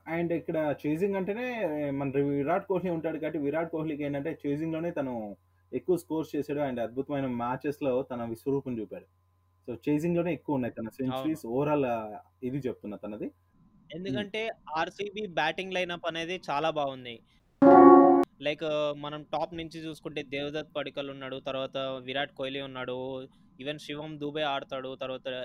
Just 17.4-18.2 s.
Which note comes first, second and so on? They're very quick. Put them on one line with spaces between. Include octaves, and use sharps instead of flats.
C#4 F4 F#4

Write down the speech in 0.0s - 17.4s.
అండ్ ఇక్కడ చేసింగ్ అంటేనే మన విరాట్ కోహ్లీ ఉంటాడు కాబట్టి విరాట్ కోహ్లీకి ఏంటంటే చేసింగ్లోనే తను ఎక్కువ స్కోర్స్ చేశాడు అండ్ అద్భుతమైన మ్యాచెస్లో తన విశ్వరూపం చూపాడు. సో చేసింగ్లోనే ఎక్కువ ఉన్నాయి తన సెంచరీస్ ఓవరాల్ ఇది చెప్తున్నా తనది. ఎందుకంటే ఆర్సీబీ బ్యాటింగ్ లైనప్ అనేది చాలా బాగుంది.